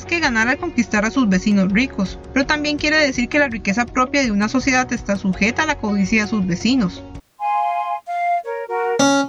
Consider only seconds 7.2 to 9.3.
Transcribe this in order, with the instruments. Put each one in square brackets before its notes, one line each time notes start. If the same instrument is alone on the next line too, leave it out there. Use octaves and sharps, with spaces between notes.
[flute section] F5 G#5 C6
F5
A#4 C#5
F#4 A#4
[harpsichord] C#4 [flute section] F6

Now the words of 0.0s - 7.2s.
que ganar al conquistar a sus vecinos ricos, pero también quiere decir que la riqueza propia de una sociedad está sujeta a la codicia de sus vecinos.